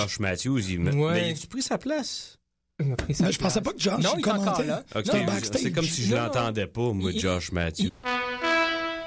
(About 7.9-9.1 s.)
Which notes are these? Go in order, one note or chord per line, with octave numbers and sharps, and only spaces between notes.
B3
E4